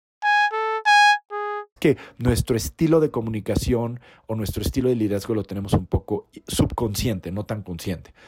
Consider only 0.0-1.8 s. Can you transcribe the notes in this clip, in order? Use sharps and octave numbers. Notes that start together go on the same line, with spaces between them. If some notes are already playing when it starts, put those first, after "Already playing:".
G#5
A4
G#5
G#4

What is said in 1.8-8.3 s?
que nuestro estilo de comunicación o nuestro estilo de liderazgo lo tenemos un poco subconsciente, no tan consciente.